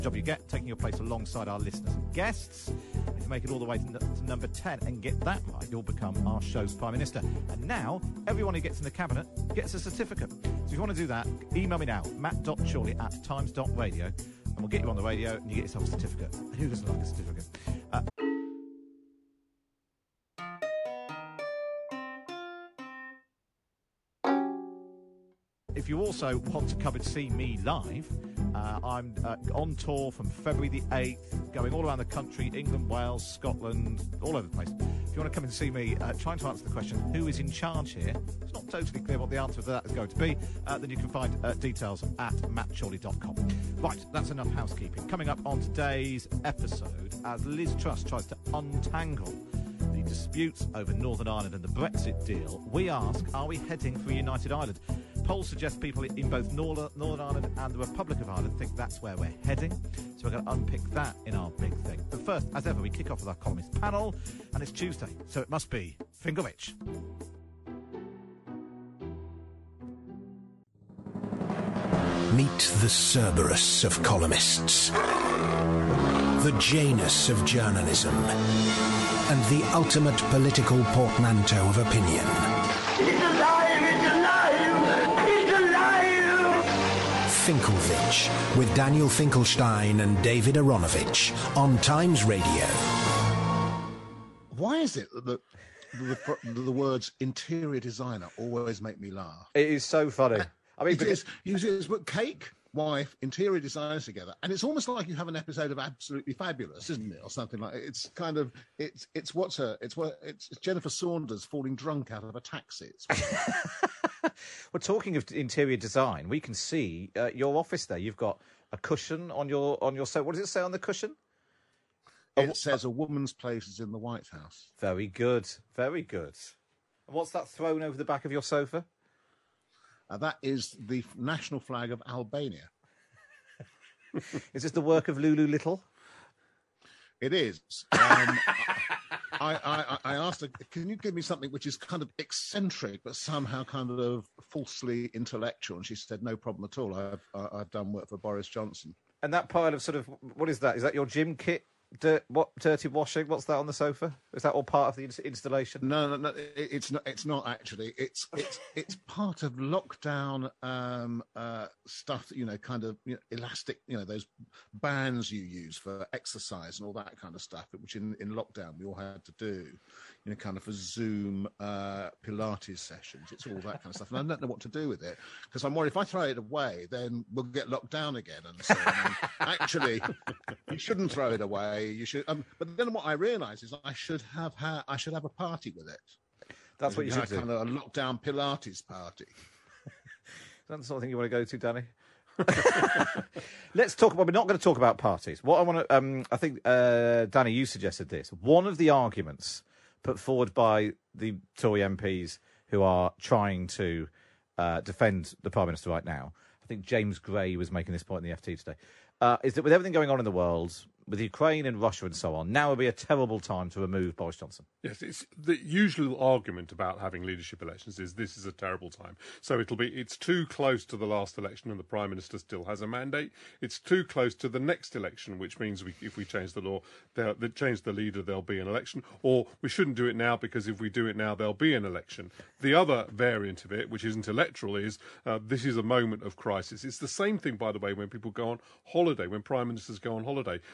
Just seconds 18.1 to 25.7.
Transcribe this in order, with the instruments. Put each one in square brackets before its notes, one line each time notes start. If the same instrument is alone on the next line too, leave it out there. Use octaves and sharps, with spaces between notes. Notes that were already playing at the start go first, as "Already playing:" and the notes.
[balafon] C#4 E4 G#4 A4
[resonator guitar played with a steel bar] F3
D#5
B3
D#3
D5
C4
F4
C4
[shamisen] F#3 C#4 G4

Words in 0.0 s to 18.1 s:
job you get, taking your place alongside our listeners and guests. If you make it all the way to, n- to number 10 and get that right, you'll become our show's Prime Minister. And now, everyone who gets in the cabinet gets a certificate. So if you want to do that, email me now, matt.chorley at times.radio, and we'll get you on the radio and you get yourself a certificate. Who doesn't like a certificate? Uh,